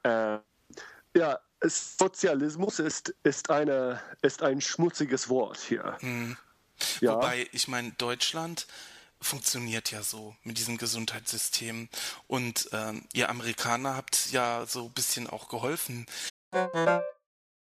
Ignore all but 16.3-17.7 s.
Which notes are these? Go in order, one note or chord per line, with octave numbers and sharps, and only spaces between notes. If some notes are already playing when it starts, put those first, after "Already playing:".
F#3 C5
E3
F3 C5 D5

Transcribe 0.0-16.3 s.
Äh, ja, Sozialismus ist, ist, eine, ist ein schmutziges Wort hier. Hm. Ja. Wobei, ich meine, Deutschland funktioniert ja so mit diesem Gesundheitssystem. Und ähm, ihr Amerikaner habt ja so ein bisschen auch geholfen,